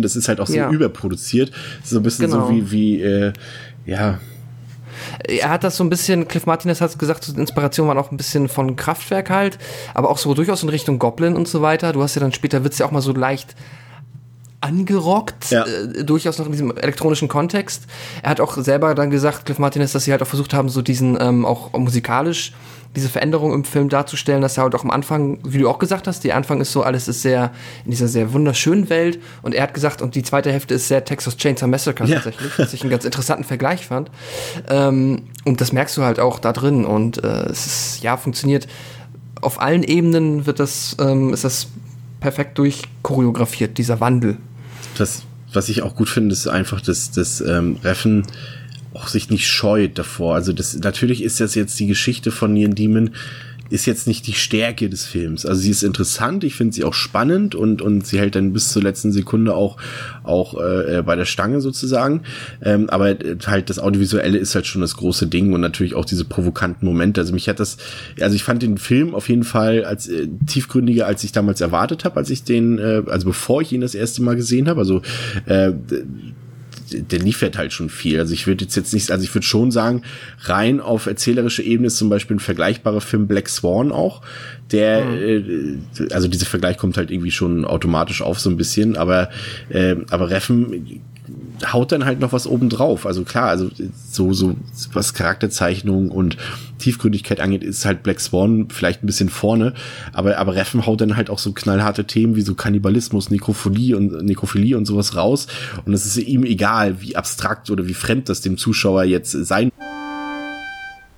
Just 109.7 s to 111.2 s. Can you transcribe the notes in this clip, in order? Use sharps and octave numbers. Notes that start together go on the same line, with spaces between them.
C4 D4 G5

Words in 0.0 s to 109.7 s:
Das ist halt auch so ja. überproduziert. So ein bisschen genau. so wie, wie, äh, ja, er hat das so ein bisschen, Cliff Martinez hat gesagt, die Inspiration war auch ein bisschen von Kraftwerk halt, aber auch so durchaus in Richtung Goblin und so weiter. Du hast ja dann später, wird's ja auch mal so leicht angerockt, ja. äh, durchaus noch in diesem elektronischen Kontext. Er hat auch selber dann gesagt, Cliff Martinez, dass sie halt auch versucht haben, so diesen ähm, auch musikalisch diese Veränderung im Film darzustellen, dass er halt auch am Anfang, wie du auch gesagt hast, der Anfang ist so, alles ist sehr in dieser sehr wunderschönen Welt und er hat gesagt, und die zweite Hälfte ist sehr Texas Chainsaw Massacre ja. tatsächlich, was ich einen ganz interessanten Vergleich fand. Ähm, und das merkst du halt auch da drin und äh, es ist, ja, funktioniert auf allen Ebenen wird das, ähm, ist das perfekt durchchoreografiert, dieser Wandel. Das was ich auch gut finde, ist einfach, dass das ähm, Reffen auch sich nicht scheut davor. Also das natürlich ist das jetzt die Geschichte von Neon Demon ist jetzt nicht die Stärke des Films. Also sie ist interessant, ich finde sie auch spannend und, und sie hält dann bis zur letzten Sekunde auch, auch äh, bei der Stange sozusagen. Ähm, aber halt das Audiovisuelle ist halt schon das große Ding und natürlich auch diese provokanten Momente. Also mich hat das, also ich fand den Film auf jeden Fall als äh, tiefgründiger, als ich damals erwartet habe, als ich den, äh, also bevor ich ihn das erste Mal gesehen habe. Also äh, der liefert halt schon viel. Also ich würde jetzt jetzt nicht, also ich würde schon sagen, rein auf erzählerische Ebene ist zum Beispiel ein vergleichbarer Film Black Swan auch, der, mhm. äh, also dieser Vergleich kommt halt irgendwie schon automatisch auf so ein bisschen, aber, äh, aber Reffen haut dann halt noch was oben drauf. Also klar, also so, so was Charakterzeichnung und Tiefgründigkeit angeht, ist halt Black Swan vielleicht ein bisschen vorne, aber, aber Reffen haut dann halt auch so knallharte Themen wie so Kannibalismus, Nekrophilie und Nekrophilie und sowas raus. Und es ist ihm egal, wie abstrakt oder wie fremd das dem Zuschauer jetzt sein